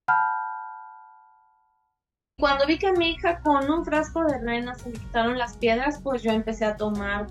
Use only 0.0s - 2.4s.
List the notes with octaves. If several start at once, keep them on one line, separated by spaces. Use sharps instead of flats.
F#5 A5 B5 F6 G6